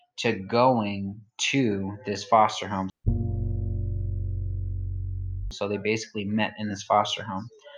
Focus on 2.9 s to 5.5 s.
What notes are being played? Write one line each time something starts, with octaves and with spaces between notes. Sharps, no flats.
F#1 A#2 A#3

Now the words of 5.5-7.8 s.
So they basically met in this foster home.